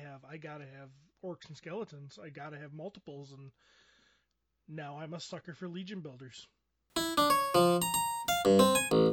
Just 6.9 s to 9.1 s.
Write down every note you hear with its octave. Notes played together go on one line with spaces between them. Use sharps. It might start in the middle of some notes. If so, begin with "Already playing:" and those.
E4
D4
C#5
F3
A#5
A#5
F5
G2
C4
G#5
A1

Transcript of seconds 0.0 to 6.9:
have I got to have orcs and skeletons. I got to have multiples and now I'm a sucker for legion builders.